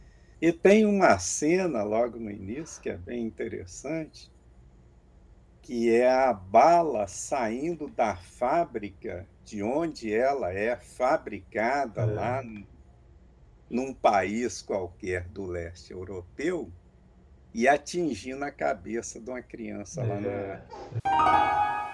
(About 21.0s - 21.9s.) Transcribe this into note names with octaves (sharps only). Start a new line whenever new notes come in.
G5
A#5
D#6
F#5
G#5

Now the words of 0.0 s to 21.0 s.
E tem uma cena logo no início que é bem interessante, que é a bala saindo da fábrica de onde ela é fabricada é. lá num país qualquer do leste europeu e atingindo a cabeça de uma criança é, lá no.